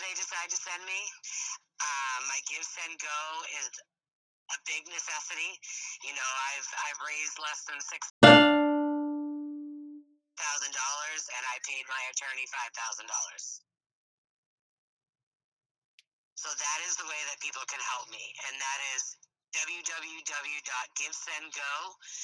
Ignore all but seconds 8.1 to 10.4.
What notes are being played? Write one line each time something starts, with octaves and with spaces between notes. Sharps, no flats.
D4 F5